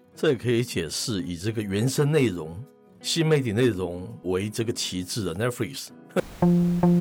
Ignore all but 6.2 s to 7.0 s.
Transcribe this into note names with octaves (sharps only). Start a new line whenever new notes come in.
F3
F3